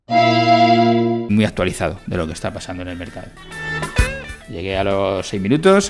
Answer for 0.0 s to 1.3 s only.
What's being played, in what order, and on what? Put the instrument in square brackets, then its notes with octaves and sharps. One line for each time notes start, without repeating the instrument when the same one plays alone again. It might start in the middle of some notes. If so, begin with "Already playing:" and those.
[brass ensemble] A#2 [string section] E4 F5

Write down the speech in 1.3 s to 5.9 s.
muy actualizado de lo que está pasando en el mercado. Llegué a los seis minutos,